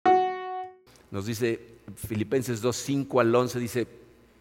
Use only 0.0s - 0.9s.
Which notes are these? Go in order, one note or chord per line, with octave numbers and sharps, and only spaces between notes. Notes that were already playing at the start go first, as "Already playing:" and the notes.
F#4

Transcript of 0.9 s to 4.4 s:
nos dice Filipenses 2, 5 al 11, dice,